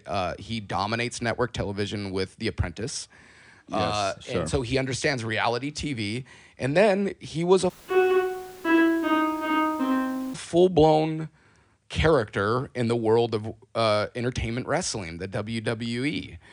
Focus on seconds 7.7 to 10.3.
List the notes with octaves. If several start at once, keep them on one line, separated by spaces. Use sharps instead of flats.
F#4
E4
D#4
D#4
C4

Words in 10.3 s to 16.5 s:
full blown character in the world of uh, entertainment wrestling, the WWE,